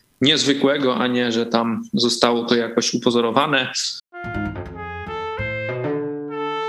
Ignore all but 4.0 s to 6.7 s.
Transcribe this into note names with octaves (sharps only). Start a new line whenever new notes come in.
F4
A2
G#2
E2
F2
F2
G#4
F2 A4
A2 C5
B2
D3
A4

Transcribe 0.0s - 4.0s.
niezwykłego, a nie, że tam zostało to jakoś upozorowane.